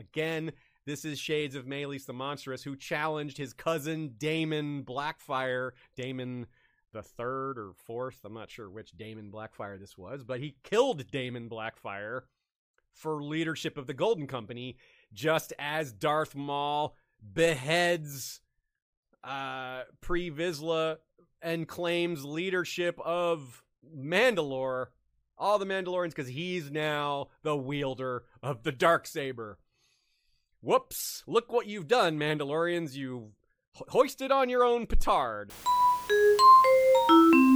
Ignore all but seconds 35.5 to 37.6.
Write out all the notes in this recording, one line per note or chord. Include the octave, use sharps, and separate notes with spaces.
B5
G#4
C6
C5
A#5
E4
C4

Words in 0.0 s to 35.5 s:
Again, this is Shades of Maelys the Monstrous, who challenged his cousin Daemon Blackfyre. Daemon the third or fourth, I'm not sure which Daemon Blackfyre this was, but he killed Daemon Blackfyre for leadership of the Golden Company, just as Darth Maul beheads uh, Pre Vizsla and claims leadership of Mandalore all the Mandalorians because he's now the wielder of the dark saber. Whoops! Look what you've done, Mandalorians. You've hoisted on your own petard.